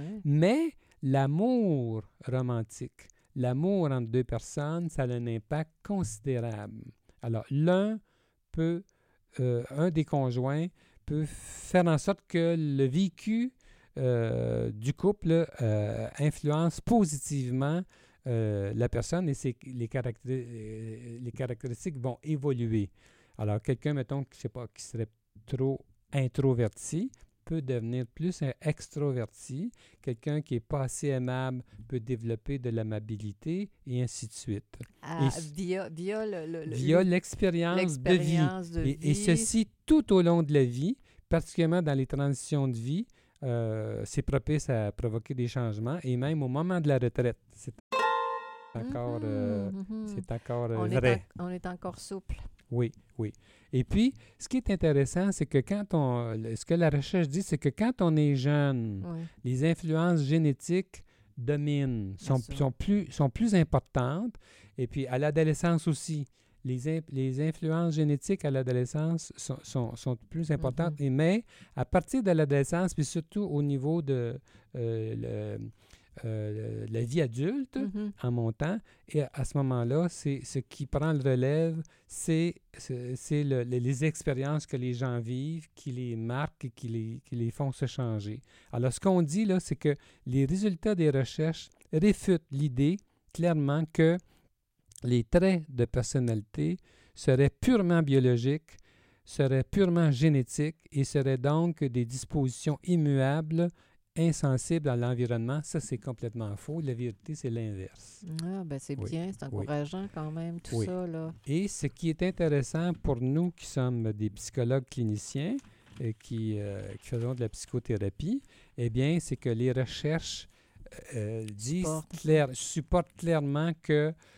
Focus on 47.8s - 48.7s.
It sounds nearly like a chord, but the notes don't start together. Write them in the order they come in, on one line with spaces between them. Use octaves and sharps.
C5 C6 A#4 A5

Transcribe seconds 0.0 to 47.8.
mais l'amour romantique, l'amour entre deux personnes, ça a un impact considérable. Alors, l'un peut, euh, un des conjoints peut faire en sorte que le vécu euh, du couple euh, influence positivement euh, la personne et ses, les, caractéri- euh, les caractéristiques vont évoluer. Alors, quelqu'un, mettons, qui, je sais pas, qui serait trop introverti peut devenir plus un extroverti. Quelqu'un qui est pas assez aimable peut développer de l'amabilité et ainsi de suite. Ah, via via l'expérience de vie. et, ceci tout au long de la vie, particulièrement dans les transitions de vie. Euh, c'est propice à provoquer des changements et même au moment de la retraite, c'est